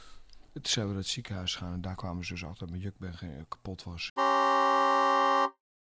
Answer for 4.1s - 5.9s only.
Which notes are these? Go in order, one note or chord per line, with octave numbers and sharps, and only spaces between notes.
C#4 G4 A#5 C6